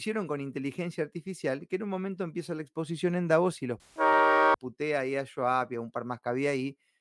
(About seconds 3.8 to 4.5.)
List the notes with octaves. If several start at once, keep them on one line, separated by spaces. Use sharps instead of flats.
D#4 G4 A#4 C#5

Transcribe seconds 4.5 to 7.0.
putea ahí a Joab y a un par más que había ahí,